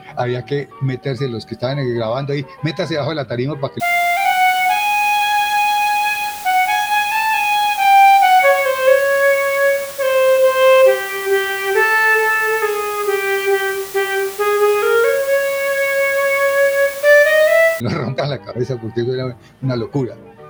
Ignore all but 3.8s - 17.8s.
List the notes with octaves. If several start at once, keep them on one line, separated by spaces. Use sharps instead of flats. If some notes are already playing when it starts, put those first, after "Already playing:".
F5
G5
F#5
G#5
F#5
G#5
G#5
A5
G#5
G5
F#5
C#5
C5
C#5
C#5
C5
C5
G4
G4
A4
A4
A4
G#4
G4
G4
G4
G#4
G#4
A#4
C#5
C#5
D5
D#5
E5